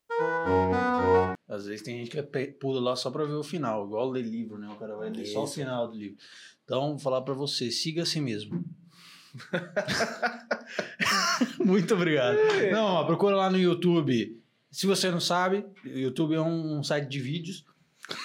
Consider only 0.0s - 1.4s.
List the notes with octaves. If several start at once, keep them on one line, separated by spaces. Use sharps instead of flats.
A#4
E3 B4
F#2 A#4
B3 B4
B4
F#2 A#4
F#4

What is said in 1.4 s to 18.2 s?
às vezes tem gente que pula lá só pra ver o final, igual ler livro, né? O cara vai ler só o final do livro. Então, vou falar pra você, siga a si mesmo. Muito obrigado. Não, ó, procura lá no YouTube. Se você não sabe, o YouTube é um, um site de vídeos.